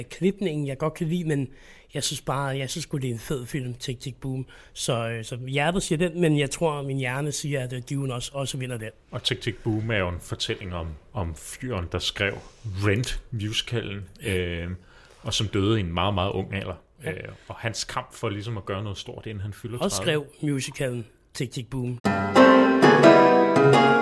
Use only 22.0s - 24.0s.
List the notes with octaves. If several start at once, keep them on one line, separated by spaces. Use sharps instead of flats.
G2
G3 A3 C4 A4 A#4 C5
D3 A#3 B3 F#4 G#4 A4
G3 B3 D#4 E4
C#3
A#3 G#4 C#5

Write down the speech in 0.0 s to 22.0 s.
klipningen, jeg godt kan lide, men jeg synes bare, jeg synes det er en fed film, Tik Tik Boom. Så, øh, så hjertet siger den, men jeg tror, at min hjerne siger, at Dune også, også vinder den. Og Tik Tik Boom er jo en fortælling om, om fyren, der skrev Rent musicalen. Øh, og som døde i en meget, meget ung alder. Ja. Øh, og hans kamp for ligesom at gøre noget stort, inden han fylder 30. Og skrev musicalen Tick Tick Boom.